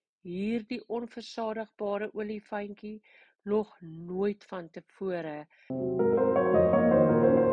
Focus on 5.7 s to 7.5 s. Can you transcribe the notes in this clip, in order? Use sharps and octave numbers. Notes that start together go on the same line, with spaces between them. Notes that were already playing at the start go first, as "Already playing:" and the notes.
Already playing: C3 F#3 C4
F#3
G#2 A#4
A#4
C4 C5
F#3 C#5
F2 D#5
A#3 C#5
D#3 C5
A#2 A#4
C#4 C5
C5